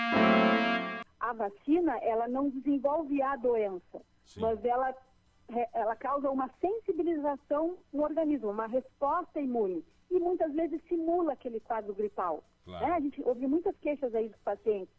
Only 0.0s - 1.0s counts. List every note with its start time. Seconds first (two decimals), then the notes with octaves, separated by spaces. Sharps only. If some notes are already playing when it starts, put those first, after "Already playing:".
Already playing: A#3
0.12 F#3 A3 C4 E4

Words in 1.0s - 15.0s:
a vacina, ela não desenvolve a doença, Sim. mas ela, ela causa uma sensibilização no organismo, uma resposta imune. E muitas vezes simula aquele quadro gripal. Claro. né? A gente ouve muitas queixas aí dos pacientes.